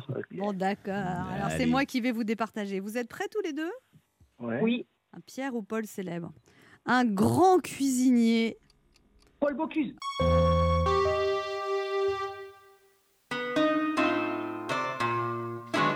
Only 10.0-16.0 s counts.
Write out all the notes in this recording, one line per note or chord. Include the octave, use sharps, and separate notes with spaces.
C#6
E2 C5
G4 C#6
D#5
B3
D#4
A2 C4 D#4 F4
C3 C5 D5
A#2
D#3 F#3 G#3 B3 D4 E4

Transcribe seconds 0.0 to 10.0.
Bon, d'accord. Alors, c'est moi qui vais vous départager. Vous êtes prêts tous les deux? Ouais. Oui. Un Pierre ou Paul célèbre? Un grand cuisinier. Paul Bocuse.